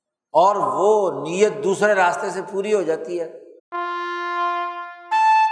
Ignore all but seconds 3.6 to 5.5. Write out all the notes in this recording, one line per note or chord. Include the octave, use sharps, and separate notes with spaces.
F4
A5